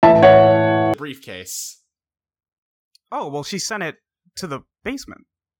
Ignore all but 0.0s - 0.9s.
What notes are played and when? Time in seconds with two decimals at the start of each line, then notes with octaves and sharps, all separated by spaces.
0.03 A2 E3 E5 A5
0.22 C#5 F#5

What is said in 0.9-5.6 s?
briefcase? Oh, well, she sent it to the basement